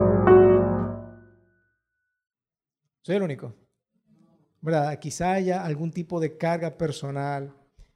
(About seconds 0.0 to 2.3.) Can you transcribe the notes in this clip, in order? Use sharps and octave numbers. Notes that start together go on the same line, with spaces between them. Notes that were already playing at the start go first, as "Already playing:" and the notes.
Already playing: A#1 G#2 F#3
F#4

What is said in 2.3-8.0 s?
Soy el único. ¿Verdad? Quizá haya algún tipo de carga personal